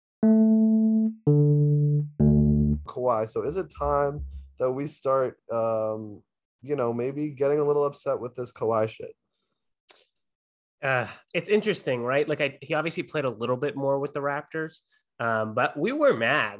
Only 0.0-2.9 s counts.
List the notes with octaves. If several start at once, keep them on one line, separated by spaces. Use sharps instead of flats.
A3
D3
D2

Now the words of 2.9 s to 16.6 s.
Kawhi. So is it time that we start, um, you know, maybe getting a little upset with this Kawhi shit? uh, it's interesting, right? Like I, he obviously played a little bit more with the Raptors, um, but we were mad.